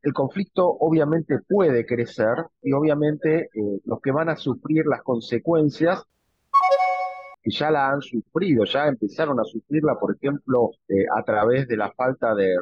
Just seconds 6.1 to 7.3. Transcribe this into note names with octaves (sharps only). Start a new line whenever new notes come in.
C#6
F#5
C#5
F#5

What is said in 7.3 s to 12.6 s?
que ya la han sufrido, ya empezaron a sufrirla, por ejemplo, eh, a través de la falta de